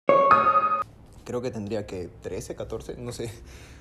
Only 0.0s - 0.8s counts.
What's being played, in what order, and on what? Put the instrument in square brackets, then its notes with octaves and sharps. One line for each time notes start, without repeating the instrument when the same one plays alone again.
[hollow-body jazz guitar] C#5
[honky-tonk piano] D#6